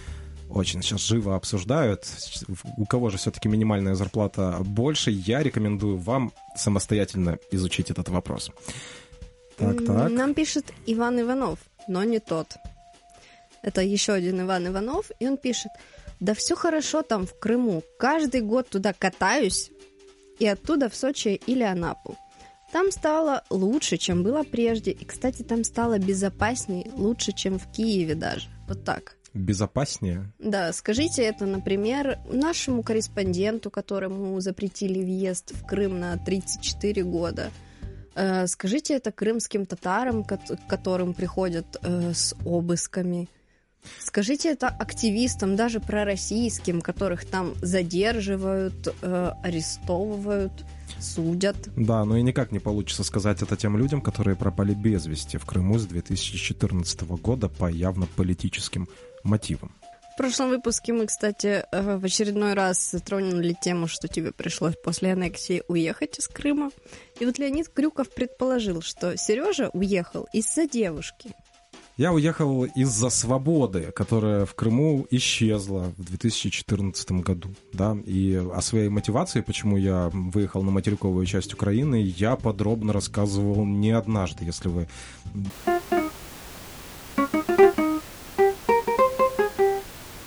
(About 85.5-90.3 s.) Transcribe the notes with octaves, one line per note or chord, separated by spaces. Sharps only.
F4
F4
D#4
C#4
D#4
F4
G4
F4
D#4
G4
A#4
A#4
C5
C5
G#4
G4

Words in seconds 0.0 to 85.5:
очень сейчас живо обсуждают. У кого же все-таки минимальная зарплата больше, я рекомендую вам самостоятельно изучить этот вопрос. Так, так. Нам пишет Иван Иванов, но не тот. Это еще один Иван Иванов, и он пишет, да все хорошо там в Крыму, каждый год туда катаюсь, и оттуда в Сочи или Анапу. Там стало лучше, чем было прежде, и, кстати, там стало безопаснее, лучше, чем в Киеве даже. Вот так безопаснее? Да, скажите это, например, нашему корреспонденту, которому запретили въезд в Крым на 34 года. Э, скажите это крымским татарам, к которым приходят э, с обысками. Скажите это активистам, даже пророссийским, которых там задерживают, э, арестовывают судят. Да, но и никак не получится сказать это тем людям, которые пропали без вести в Крыму с 2014 года по явно политическим мотивам. В прошлом выпуске мы, кстати, э, в очередной раз затронули тему, что тебе пришлось после аннексии уехать из Крыма. И вот Леонид Крюков предположил, что Сережа уехал из-за девушки. Я уехал из-за свободы, которая в Крыму исчезла в 2014 году. Да? И о своей мотивации, почему я выехал на материковую часть Украины, я подробно рассказывал не однажды. Если вы